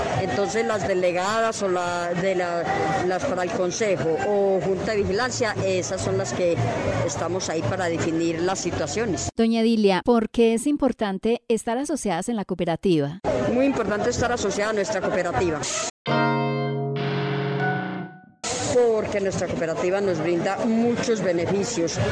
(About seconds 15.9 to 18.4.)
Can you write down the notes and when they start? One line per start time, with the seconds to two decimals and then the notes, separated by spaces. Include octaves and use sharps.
16.07 C#3 A#3 D#4 A#4 C5
16.97 D#3 F#3
17.60 F#5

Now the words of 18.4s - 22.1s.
porque nuestra cooperativa nos brinda muchos beneficios.